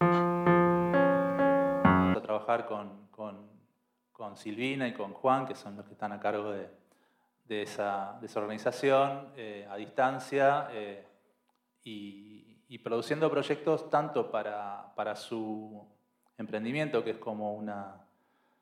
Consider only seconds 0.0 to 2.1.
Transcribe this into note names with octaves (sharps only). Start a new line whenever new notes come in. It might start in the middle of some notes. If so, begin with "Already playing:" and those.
F3
F3
C#4
C#4
F#2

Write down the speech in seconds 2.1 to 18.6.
a trabajar con, con, Silvina y con Juan, que son los que están a cargo de, de, esa, de esa, organización, eh, a distancia, eh, y, y, produciendo proyectos tanto para, para, su emprendimiento, que es como una,